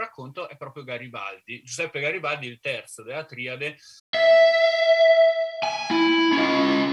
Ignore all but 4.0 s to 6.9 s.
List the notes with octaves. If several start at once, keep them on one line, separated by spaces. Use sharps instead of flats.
E5
G#5
E4
C#4 F4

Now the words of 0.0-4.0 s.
racconto è proprio Garibaldi. Giuseppe Garibaldi, il terzo della triade,